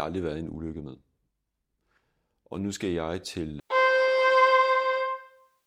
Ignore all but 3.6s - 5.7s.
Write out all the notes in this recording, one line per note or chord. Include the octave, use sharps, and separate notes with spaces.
C5